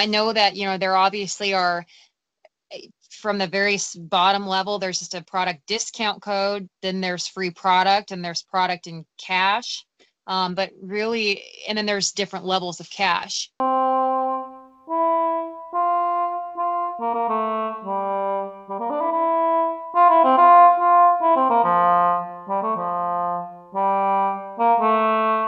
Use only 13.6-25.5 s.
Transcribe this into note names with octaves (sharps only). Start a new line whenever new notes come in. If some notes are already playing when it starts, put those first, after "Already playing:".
Already playing: C4
E4
F4
F4
A#3
A#3
A3
G3
G3
A#3
D4
E4
E4
F4
E4
C4
F4
F4
E4
C4
A#3
F3
G3
A3
F3
G3
A#3
A3